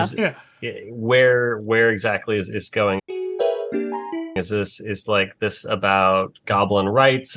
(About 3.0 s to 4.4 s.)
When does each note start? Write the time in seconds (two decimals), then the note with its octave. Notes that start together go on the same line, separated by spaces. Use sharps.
3.08 F#4 G#4
3.39 G#4 A#4 B4 C#5 E5 G5
3.72 A#3 C4 D4 G4
3.92 G#5 A#5 C6
4.12 E4